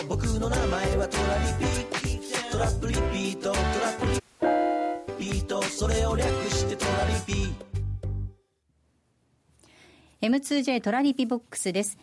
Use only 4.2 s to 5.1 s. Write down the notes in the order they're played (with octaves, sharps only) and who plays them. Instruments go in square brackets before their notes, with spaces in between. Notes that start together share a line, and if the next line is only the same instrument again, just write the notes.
[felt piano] D#4 [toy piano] F4 C#5 G#5 [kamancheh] B4 F5